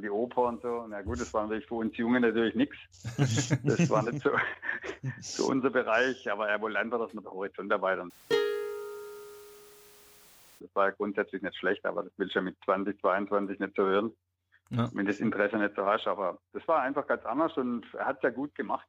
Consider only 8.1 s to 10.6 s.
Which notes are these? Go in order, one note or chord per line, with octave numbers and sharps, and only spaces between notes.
G#4 A#4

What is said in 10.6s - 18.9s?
Das war ja grundsätzlich nicht schlecht, aber das will ich ja mit 20, 22 nicht so hören. Ja. Wenn das Interesse nicht so hast. Aber das war einfach ganz anders und er hat es ja gut gemacht.